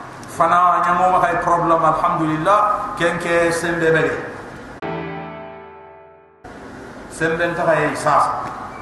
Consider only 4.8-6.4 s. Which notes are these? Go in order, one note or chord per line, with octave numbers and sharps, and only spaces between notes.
E2 D3 A3 E4 G4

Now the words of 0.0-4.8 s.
Fana nyamo ma problem alhamdulillah ken ke sembe bege